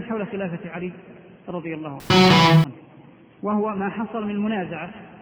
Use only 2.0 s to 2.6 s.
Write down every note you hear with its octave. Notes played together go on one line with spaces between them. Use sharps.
F#3
E3